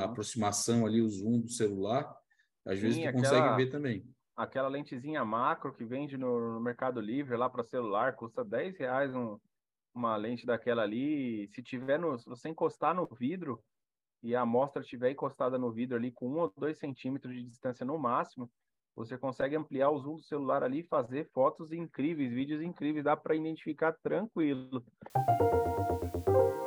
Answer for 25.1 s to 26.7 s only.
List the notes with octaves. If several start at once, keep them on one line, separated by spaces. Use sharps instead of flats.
C3 G5
A#2 F5
G2 A#4
F2 A#4
F2
G2
F2
F2
F2
G2 G4
C5
A#4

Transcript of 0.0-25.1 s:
aproximação ali, o zoom do celular às Sim, vezes tu aquela, consegue ver também. Aquela lentezinha macro que vende no, no Mercado Livre lá para celular, custa 10 reais um, uma lente daquela ali. Se tiver no, se você encostar no vidro e a amostra estiver encostada no vidro ali com um ou dois centímetros de distância no máximo, você consegue ampliar o zoom do celular ali e fazer fotos incríveis, vídeos incríveis, dá para identificar tranquilo.